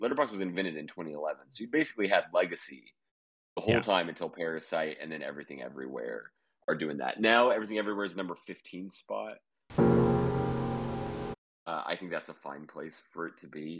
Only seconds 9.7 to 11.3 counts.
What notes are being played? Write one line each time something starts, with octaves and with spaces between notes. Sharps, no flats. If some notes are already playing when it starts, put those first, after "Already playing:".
F1 D#2 C#3 F3 A#3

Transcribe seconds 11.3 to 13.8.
Uh, I think that's a fine place for it to be.